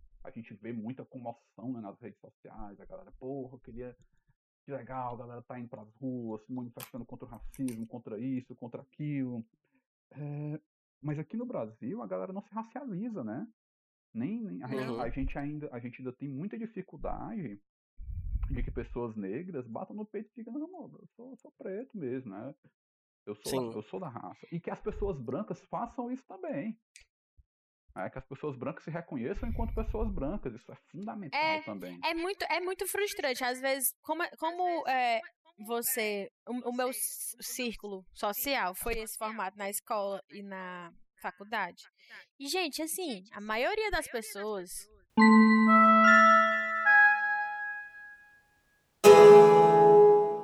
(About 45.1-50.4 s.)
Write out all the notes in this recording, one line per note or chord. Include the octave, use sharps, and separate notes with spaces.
A3 C6 B6
E5
F6 A6
G#5
D2 E3 G#3 A3 G#4 D5